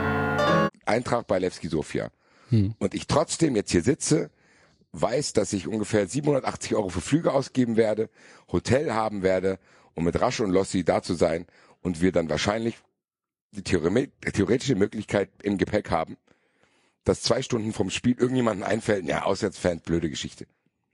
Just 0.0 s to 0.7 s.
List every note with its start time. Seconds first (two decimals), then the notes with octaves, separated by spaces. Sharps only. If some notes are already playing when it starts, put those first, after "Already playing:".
Already playing: F#1 F#2 D3 A3
0.38 D5
0.47 E3 G#3 C#5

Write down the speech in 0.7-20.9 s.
Eintracht bei Levski Sofia hm. und ich trotzdem jetzt hier sitze, weiß, dass ich ungefähr 780 Euro für Flüge ausgeben werde, Hotel haben werde, um mit Rasche und Lossi da zu sein und wir dann wahrscheinlich die theoretische Möglichkeit im Gepäck haben, dass zwei Stunden vom Spiel irgendjemanden einfällt, ja, Auswärtsfan, blöde Geschichte.